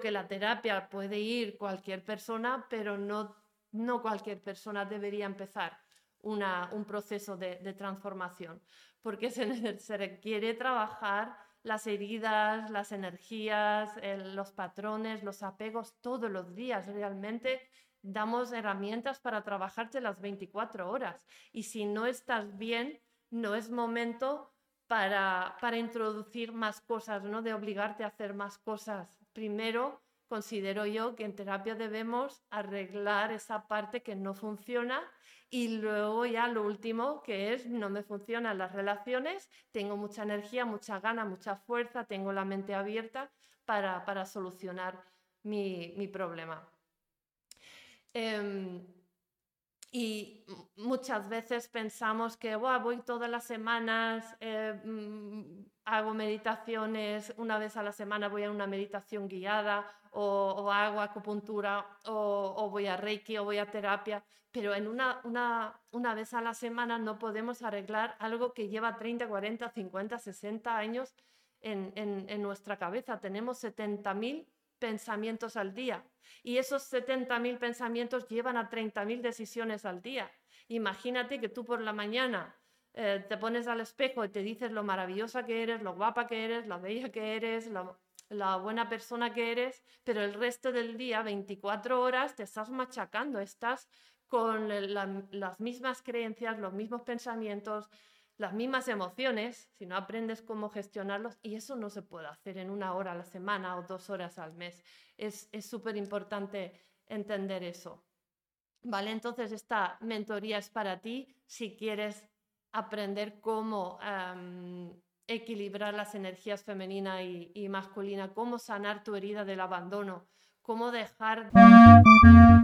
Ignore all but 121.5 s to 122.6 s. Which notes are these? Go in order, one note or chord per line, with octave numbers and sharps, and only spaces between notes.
G3 A#3
G2
A3 D6
F2 A#3
F#2